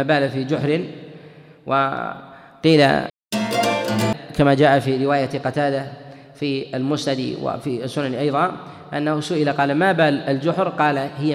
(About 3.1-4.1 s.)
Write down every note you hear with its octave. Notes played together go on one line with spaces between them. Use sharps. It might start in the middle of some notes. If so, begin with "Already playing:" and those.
A3 A#3
A#4 C5 F5
D4 C5
E2 A2
E3 A3 G4